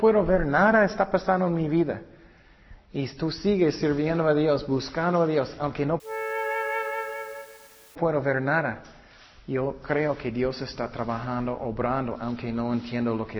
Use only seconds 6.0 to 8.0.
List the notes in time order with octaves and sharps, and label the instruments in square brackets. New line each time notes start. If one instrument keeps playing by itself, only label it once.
[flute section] A4 C#5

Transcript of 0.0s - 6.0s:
puedo ver nada está pasando en mi vida. Y tú sigues sirviendo a Dios, buscando a Dios, aunque no